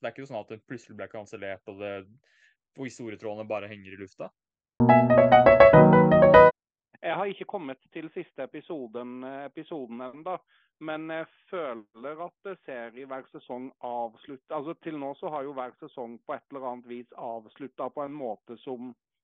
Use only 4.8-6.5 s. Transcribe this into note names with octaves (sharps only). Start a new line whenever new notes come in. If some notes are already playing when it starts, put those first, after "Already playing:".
Already playing: B2 A#3
E5 G#5
D#5
C#5 E5
D#5 F#5
C#5 E5
C#5 E5
D#3 F#3 A#3 B4 D#5
B4
D#5
C#5
B4 D#5